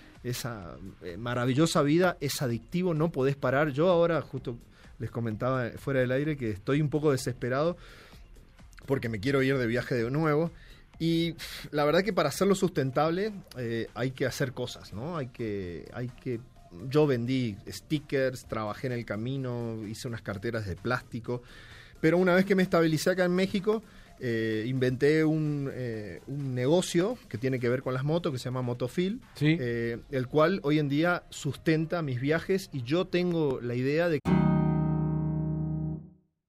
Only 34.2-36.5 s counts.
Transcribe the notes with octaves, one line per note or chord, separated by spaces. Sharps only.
D2 D#3 F#3 G#3 C#4 G#5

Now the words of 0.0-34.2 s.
esa eh, maravillosa vida, es adictivo, no podés parar. Yo ahora, justo les comentaba fuera del aire, que estoy un poco desesperado porque me quiero ir de viaje de nuevo. Y la verdad que para hacerlo sustentable eh, hay que hacer cosas, ¿no? Hay que, hay que. Yo vendí stickers, trabajé en el camino, hice unas carteras de plástico. Pero una vez que me estabilicé acá en México, eh, inventé un, eh, un negocio que tiene que ver con las motos, que se llama Motofil, Sí. eh, el cual hoy en día sustenta mis viajes y yo tengo la idea de